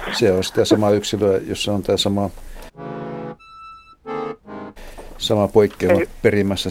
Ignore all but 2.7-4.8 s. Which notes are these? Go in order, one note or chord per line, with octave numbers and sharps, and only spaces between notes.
D2 C#3 E3
E6
D3 D#3 A#3 C4 G#4 A4
G2 C3 D#3 G#3